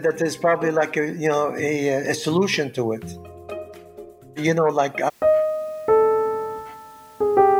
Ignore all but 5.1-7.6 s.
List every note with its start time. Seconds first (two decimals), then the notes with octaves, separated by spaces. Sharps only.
5.22 D#5
5.88 A4
7.20 G#4
7.37 G4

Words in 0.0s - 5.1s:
that there's probably like a you know a, a solution to it you know, like I